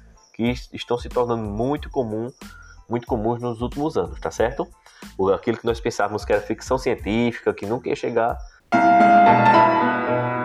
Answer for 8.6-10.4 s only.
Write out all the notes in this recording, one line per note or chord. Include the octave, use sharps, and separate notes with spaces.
C2 F5
G#3 F5
B2 A5
A5
E4 B5
B3
B2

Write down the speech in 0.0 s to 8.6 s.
que estão se tornando muito comum, muito comuns nos últimos anos, tá certo? Aquilo que nós pensávamos que era ficção científica, que nunca ia chegar,